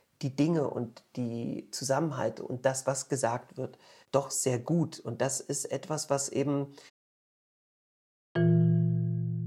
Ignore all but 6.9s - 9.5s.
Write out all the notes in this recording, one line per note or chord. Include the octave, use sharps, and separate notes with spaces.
A#2 E3 F4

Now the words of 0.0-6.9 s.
die Dinge und die Zusammenhalte und das, was gesagt wird, doch sehr gut. Und das ist etwas, was eben